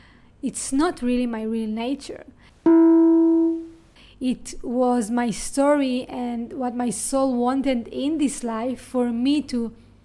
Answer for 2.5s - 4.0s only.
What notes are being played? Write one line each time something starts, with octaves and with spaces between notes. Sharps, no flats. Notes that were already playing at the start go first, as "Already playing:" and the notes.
E4